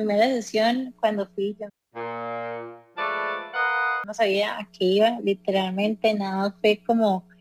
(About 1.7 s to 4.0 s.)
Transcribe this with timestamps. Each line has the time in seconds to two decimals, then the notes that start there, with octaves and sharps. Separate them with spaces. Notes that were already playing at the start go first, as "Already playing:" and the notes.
1.95 A#2
2.97 F3 G#3 A3 B4 D5 A5
3.54 A#4 B4 D#5 F5 F#5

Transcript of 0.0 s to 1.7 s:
primera sesión, cuando fui, yo